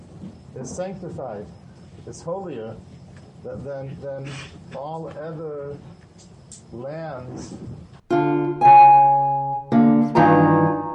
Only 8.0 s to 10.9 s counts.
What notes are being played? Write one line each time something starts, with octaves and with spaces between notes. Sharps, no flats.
D3 F4
C#3 G#5
D3 A#3
G2 D#3 E3 F4 A#5